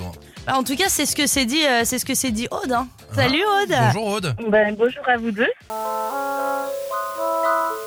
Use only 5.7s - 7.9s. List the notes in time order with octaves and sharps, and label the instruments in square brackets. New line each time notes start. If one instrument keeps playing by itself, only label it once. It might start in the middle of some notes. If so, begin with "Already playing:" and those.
Already playing: [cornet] A3
[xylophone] C5 E5 C6 E6
[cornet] C#4 [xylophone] G#4
[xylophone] C5 E5 C6 E6
C#5
E5 C6 D#6 F#6
[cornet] E4 [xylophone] C#5
[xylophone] E5 C6 D#6 F#6
A4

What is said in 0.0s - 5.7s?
hein. Bah, en tout cas, c'est ce que c'est dit, euh, c'est ce que c'est dit Aude. hein. Salut Aude. Bonjour Aude. Ben, bonjour à vous deux.